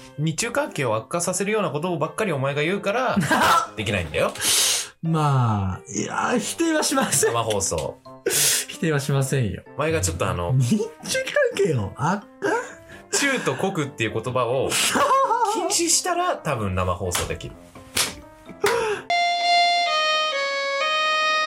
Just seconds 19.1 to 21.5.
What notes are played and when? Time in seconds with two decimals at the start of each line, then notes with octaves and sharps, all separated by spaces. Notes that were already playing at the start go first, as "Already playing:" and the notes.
Already playing: F5
19.44 F5
19.89 D#5
20.35 C#5
20.80 D#5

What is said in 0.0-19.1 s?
日中関係を悪化させるようなことばっかりお前が言うから、できないんだよ。まあ、いや、否定はしません。生放送。否定はしませんよ。お前がちょっとあの、日中関係を悪化中と国っていう言葉を禁止したら多分生放送できる。